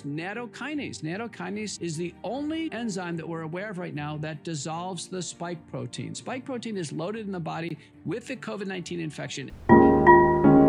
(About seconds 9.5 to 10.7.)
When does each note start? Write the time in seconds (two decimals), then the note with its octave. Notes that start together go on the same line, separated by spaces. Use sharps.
9.69 D#2 D#3 G#3 C#4 F4
10.07 F4
10.44 D#3 G#3 C#4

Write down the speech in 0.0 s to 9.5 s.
nattokinase. Nattokinase is the only enzyme that we're aware of right now that dissolves the spike protein. Spike protein is loaded in the body with the COVID 19 infection